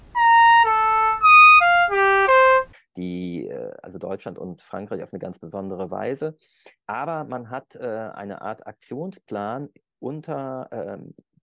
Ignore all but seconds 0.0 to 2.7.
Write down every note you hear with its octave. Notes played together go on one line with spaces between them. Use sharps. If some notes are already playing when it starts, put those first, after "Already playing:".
A#5
A4
D#6
F5
G4
C5